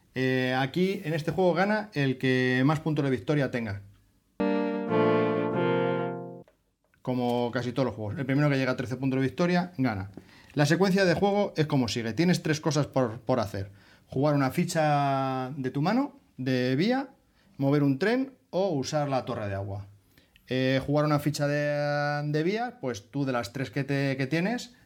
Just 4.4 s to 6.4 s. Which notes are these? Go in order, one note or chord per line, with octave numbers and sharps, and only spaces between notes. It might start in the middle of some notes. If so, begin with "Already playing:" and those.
Already playing: G3 A#3 D4
A#2 F3 A3 D4
C3 F3 A#3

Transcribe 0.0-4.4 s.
Eh, aquí en este juego gana el que más puntos de victoria tenga